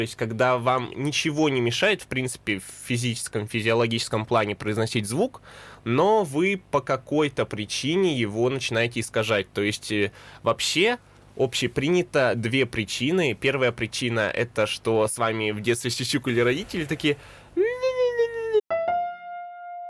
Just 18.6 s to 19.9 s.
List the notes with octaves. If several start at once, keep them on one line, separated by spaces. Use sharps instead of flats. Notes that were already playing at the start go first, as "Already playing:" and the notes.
E5
F5